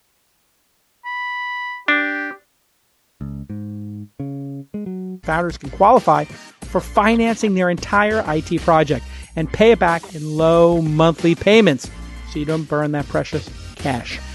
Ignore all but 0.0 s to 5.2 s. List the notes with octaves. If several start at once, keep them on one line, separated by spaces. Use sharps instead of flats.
B5
D4 G4
C#2
G#2
C#3
G#3
F#3